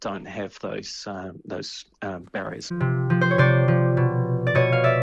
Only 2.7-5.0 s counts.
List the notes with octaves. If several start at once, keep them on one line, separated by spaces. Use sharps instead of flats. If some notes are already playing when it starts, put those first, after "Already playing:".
Already playing: F3
C3
F3
C5
C#5
C3 C5 D5
F3
B2
D5
B2 C#5 D#5
F5
D5 E5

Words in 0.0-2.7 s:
don't have those uh, those uh, barriers